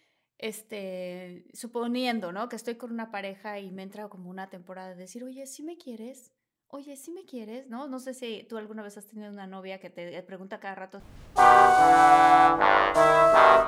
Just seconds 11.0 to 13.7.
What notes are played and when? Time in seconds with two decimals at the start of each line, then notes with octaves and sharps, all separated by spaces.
11.37 B2 D#3 G4 F#5
11.77 D3 E3
12.58 A1 G2
12.95 D#3 E4 E5
13.32 G2 B2 D#3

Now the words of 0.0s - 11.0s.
este, suponiendo, ¿no? Que estoy con una pareja y me entra como una temporada de decir, oye, si me quieres, oye, si me quieres, ¿no? No sé si tú alguna vez has tenido una novia que te pregunta cada rato